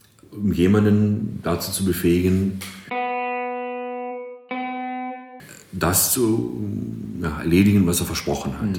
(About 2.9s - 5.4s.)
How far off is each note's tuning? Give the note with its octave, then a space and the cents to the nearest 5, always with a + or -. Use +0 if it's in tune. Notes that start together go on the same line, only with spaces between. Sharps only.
B3 +0
B3 +45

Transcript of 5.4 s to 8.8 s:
das zu ja, erledigen, was er versprochen hat.